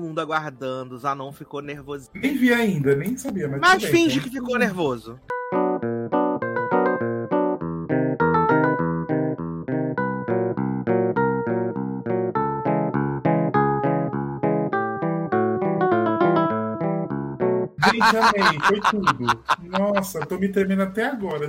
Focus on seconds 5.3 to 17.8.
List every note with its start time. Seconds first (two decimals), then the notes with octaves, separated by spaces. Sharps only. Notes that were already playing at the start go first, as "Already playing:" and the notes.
Already playing: B4
5.52 F#3 B3 D4
5.83 A#2
6.12 F#3 B3 D4
6.42 A#2 C5
6.56 B4
6.71 F#3 B3 D4 A#4
6.86 C5
7.01 A#2
7.31 F#3 B3 D4
7.61 E2
7.89 C3 D#3
8.20 E2 A#4
8.34 A4
8.49 C3 D#3 A#4
8.64 B4
8.79 E2
9.09 C3 D#3
9.38 E2
9.68 C3 D#3
9.98 C2 B4
10.28 A#2 F#3
10.57 C2
10.87 A#2 F#3
11.16 C2 A#4
11.47 A#2 F#3
11.76 C2
12.06 A#2 F#3
12.35 C#2 A4
12.65 C#3 E3 G#3
12.94 C#2
13.25 C#3 E3 G#3
13.54 C#2 G#4
13.84 C#3 E3 G#3
14.13 C#2
14.43 C#3 E3 G#3
14.72 A2 G4
15.02 E3 G3
15.32 A2 F#4
15.62 E3 G3
15.81 F#4
15.92 A2 F4
16.06 E4
16.21 E3 G3 F4
16.36 E4
16.50 A2
16.81 E3 G3
17.10 C#2
17.40 B2 F#3 A3